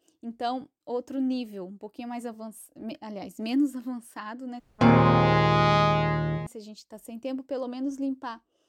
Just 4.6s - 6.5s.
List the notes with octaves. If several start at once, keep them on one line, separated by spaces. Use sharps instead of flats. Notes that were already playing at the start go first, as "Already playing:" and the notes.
D#2 A#2 G#3 C4